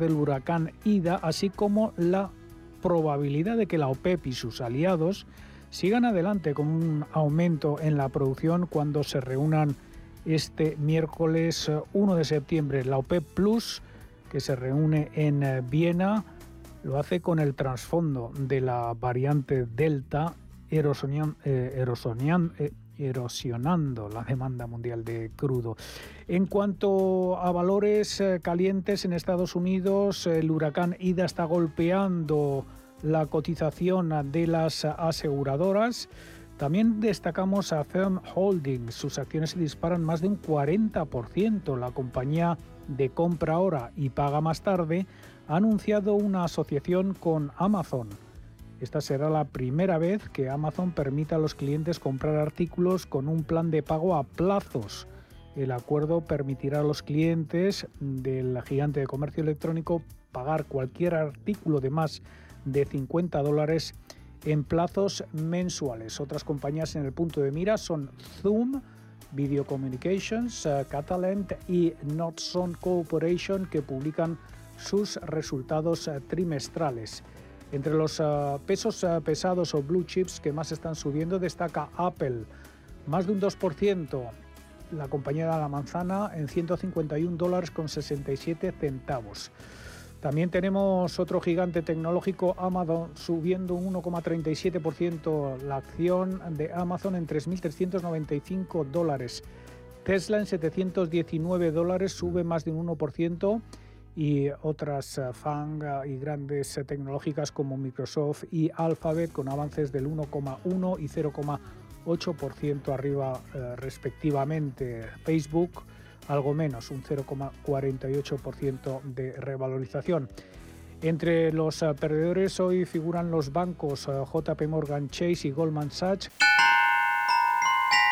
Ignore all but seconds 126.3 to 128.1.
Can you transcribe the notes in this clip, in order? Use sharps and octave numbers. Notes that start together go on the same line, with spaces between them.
G#5 F#6 A6 C#7 E7 G7
A#5 C6 G6 C7 F7
A#5 B5
C6 C7
G#5 A#6 B6 F7